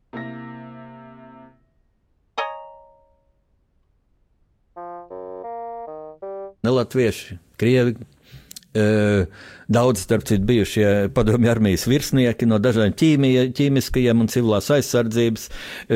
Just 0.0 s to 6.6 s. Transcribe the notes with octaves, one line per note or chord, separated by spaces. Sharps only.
C3 A#3 E4 E5 A#6
C#5 D#5 G#5 A#5
F3
F#2
A#3
D#3
G3